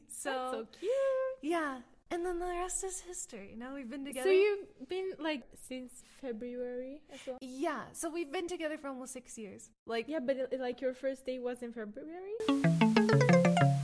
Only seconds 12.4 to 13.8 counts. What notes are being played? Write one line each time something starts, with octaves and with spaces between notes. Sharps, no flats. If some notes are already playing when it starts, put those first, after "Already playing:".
Already playing: A4
C#4
E3
A3
A3 G#4
A4
C#3
B4
F3 C5
F3 D5
F5
C#3